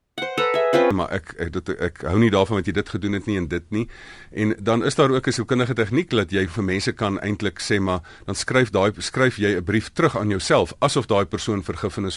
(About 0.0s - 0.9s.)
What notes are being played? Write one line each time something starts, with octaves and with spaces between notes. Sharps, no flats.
C5 F#5
A4 B4 A#5
G#4 E5
C4 C#4 F4 B4